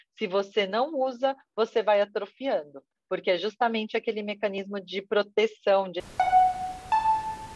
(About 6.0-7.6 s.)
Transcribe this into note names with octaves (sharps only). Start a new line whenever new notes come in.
F#5
A5